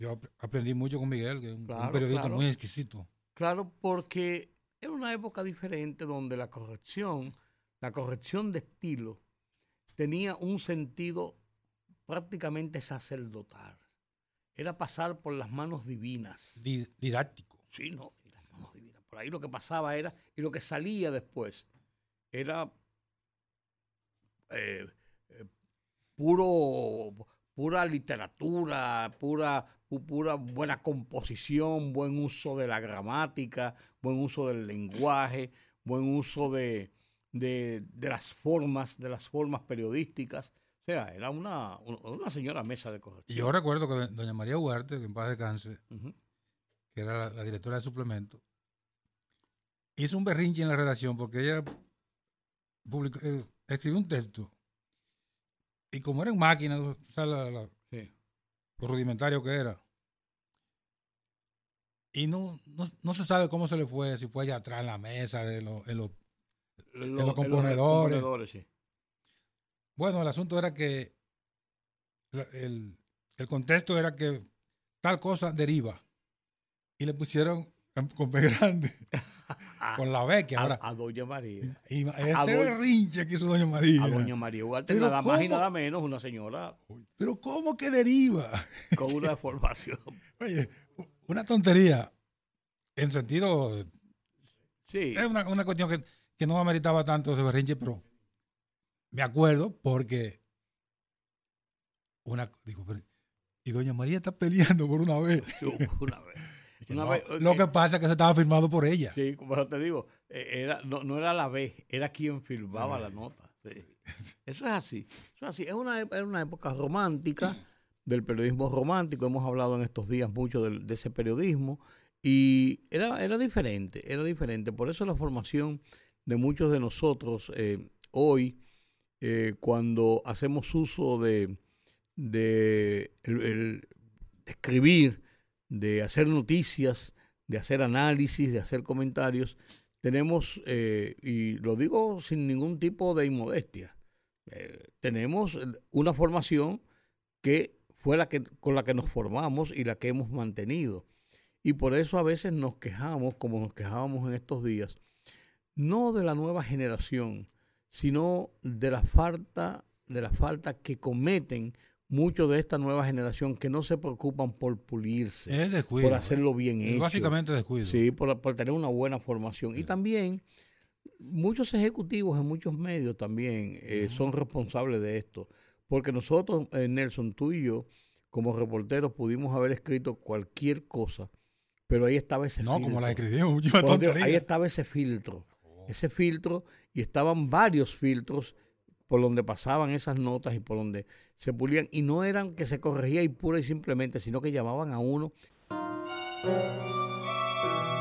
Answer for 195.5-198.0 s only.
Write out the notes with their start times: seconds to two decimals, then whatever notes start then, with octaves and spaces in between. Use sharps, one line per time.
195.70 D#4 F4
196.06 F#5 F6
196.43 B2 F#3 G3
196.82 D6
197.21 E5 C#6 D6
197.63 B2 E3